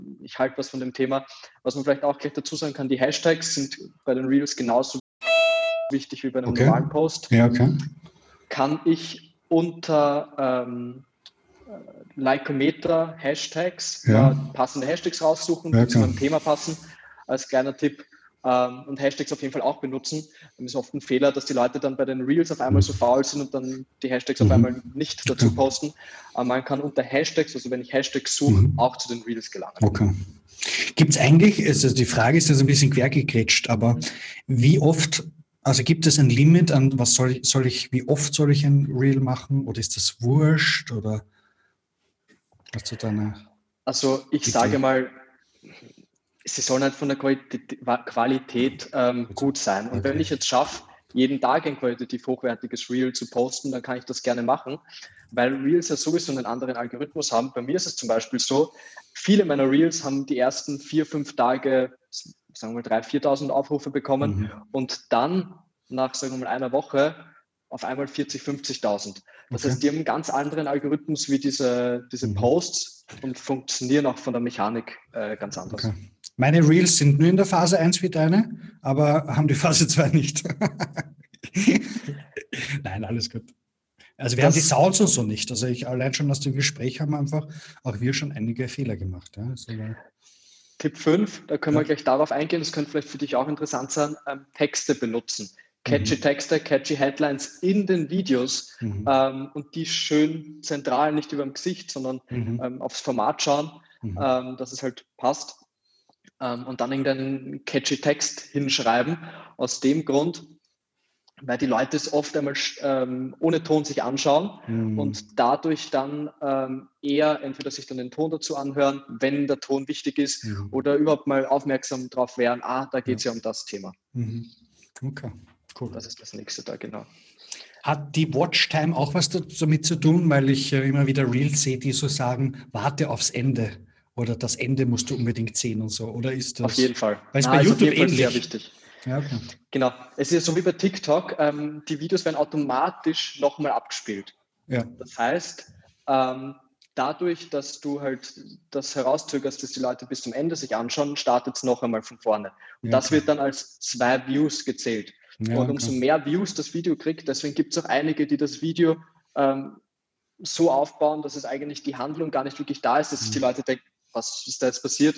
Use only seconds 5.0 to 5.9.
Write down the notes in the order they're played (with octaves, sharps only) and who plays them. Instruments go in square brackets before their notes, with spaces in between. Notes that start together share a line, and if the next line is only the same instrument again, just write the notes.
[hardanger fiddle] E5